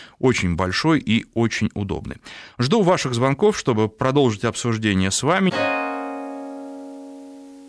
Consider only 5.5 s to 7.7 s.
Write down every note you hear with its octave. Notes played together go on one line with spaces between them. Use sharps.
A#3 C#4 F#4 C5 D#5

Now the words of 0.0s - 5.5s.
очень большой и очень удобный. Жду ваших звонков, чтобы продолжить обсуждение с вами.